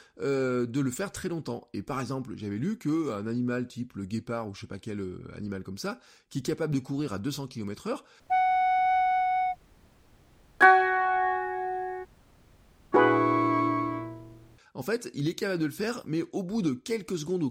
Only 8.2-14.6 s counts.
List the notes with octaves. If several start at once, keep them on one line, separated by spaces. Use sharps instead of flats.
F#5
F#4 G#5
A#2 D4 E4 F#4 G#4 B4 C#6